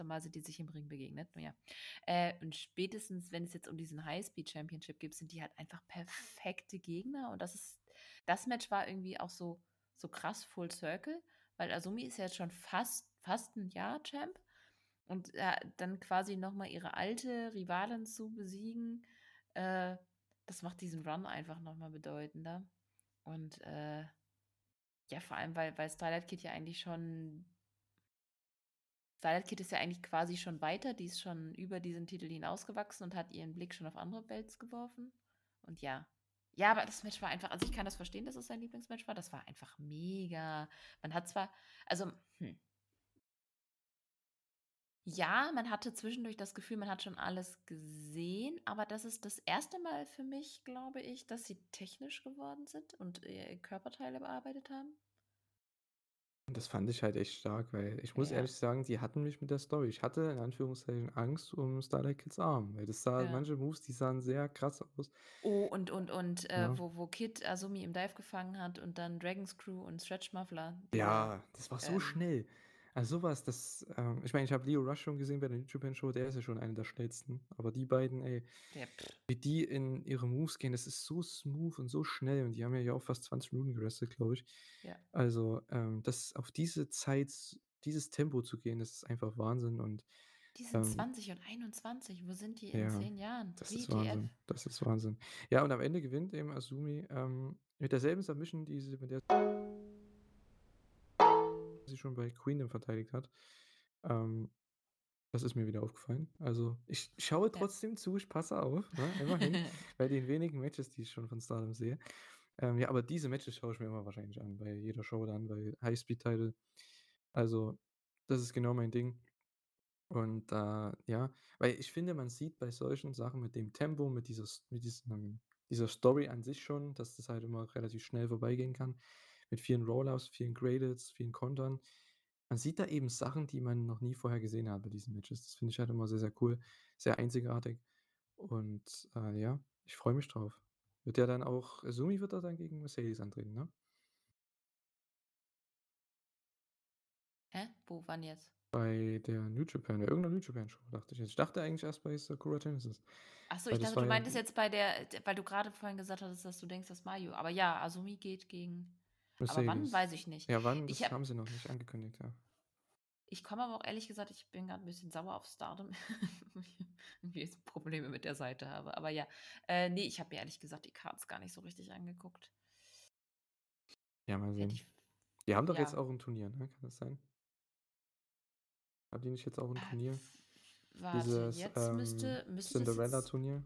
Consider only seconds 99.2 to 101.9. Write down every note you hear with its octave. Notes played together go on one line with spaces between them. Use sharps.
G#3 F#4
E3 A4 A#5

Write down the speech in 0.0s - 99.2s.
Mal sind die sich im Ring begegnet, ja. Äh, und spätestens, wenn es jetzt um diesen High-Speed Championship geht, sind die halt einfach perfekte Gegner und das ist das Match war irgendwie auch so so krass Full Circle, weil Azumi ist ja jetzt schon fast fast 'n Jahr Champ und, äh, dann quasi noch mal ihre alte Rivalin zu besiegen, äh, das macht diesen Run einfach noch mal bedeutender. Und, äh ja, vor allem, weil weil Starlight Kid ja eigentlich schon Starlight Kid ist ja eigentlich quasi schon weiter, die ist schon über diesen Titel hinausgewachsen und hat ihren Blick schon auf andere Belts geworfen. Und ja. Ja, aber das Match war einfach also, ich kann das verstehen, dass es sein Lieblingsmatch war. Das war einfach mega. Man hat zwar also, hm ja, man hatte zwischendurch das Gefühl, man hat schon alles gesehen, aber das ist das 1. Mal für mich, glaube ich, dass sie technisch geworden sind und, äh, Körperteile bearbeitet haben. Das fand ich halt echt stark, weil ich muss Ja. ehrlich sagen, die hatten mich mit der Story. Ich hatte in Anführungszeichen Angst um Starlight Kids Arm, weil das sah Ja. manche Moves, die sahen sehr krass aus. Oh, und und und, äh, Ja. wo wo Kid Azumi im Dive gefangen hat und dann Dragon Screw und Stretch Muffler, diese, Ja, das war so ähm schnell. Also, so was, das, ähm ich meine, ich habe Lio Rush schon gesehen bei der Japan Show, der ist ja schon einer der schnellsten. Aber die beiden, ey, Der wie die in ihre Moves gehen, das ist so smooth und so schnell und die haben ja auch fast 20 Minuten gewrestelt, glaube ich. Ja. Also, ähm, das auf diese Zeit dieses Tempo zu gehen, das ist einfach Wahnsinn und, Die sind ähm 20 und 21. Wo sind die in Ja, 10 Jahren? das ist? Wahnsinn. Das ist Wahnsinn. Ja, und am Ende gewinnt eben Azumi, ähm, mit derselben Submission, die sie mit der